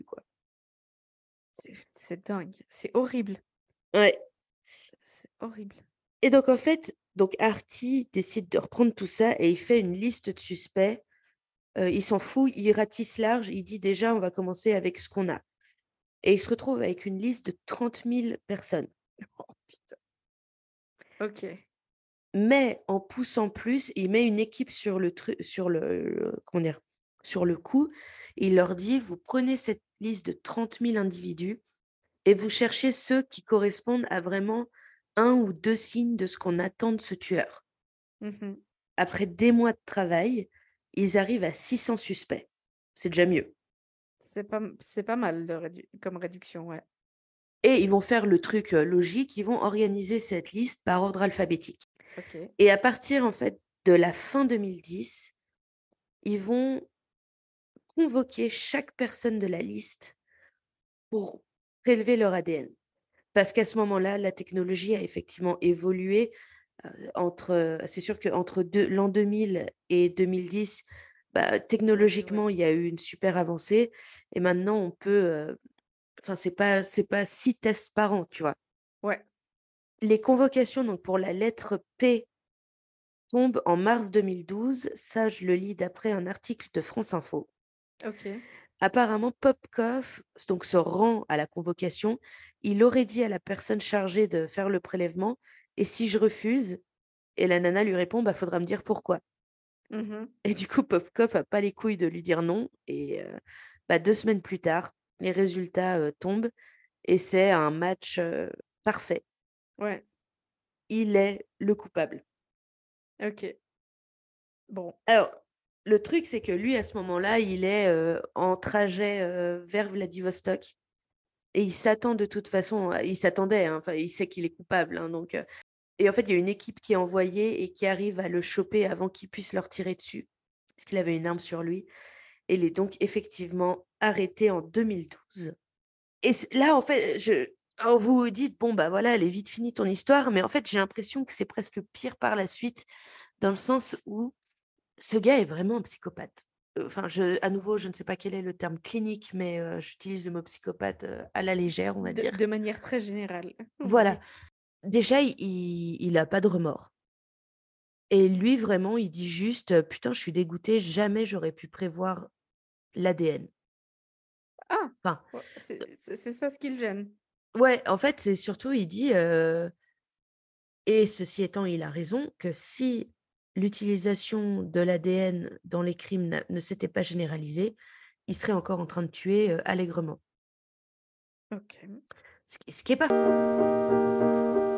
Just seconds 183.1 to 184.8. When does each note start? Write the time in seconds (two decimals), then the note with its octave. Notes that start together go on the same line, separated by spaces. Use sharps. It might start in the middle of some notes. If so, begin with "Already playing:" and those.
Already playing: A#3 D#4 G4
183.23 A#3 D#4 G4
183.56 A#3 D#4 G4
183.89 A#3 D#4 G4
184.20 A#3 D#4 G4
184.53 A#3 D#4 G4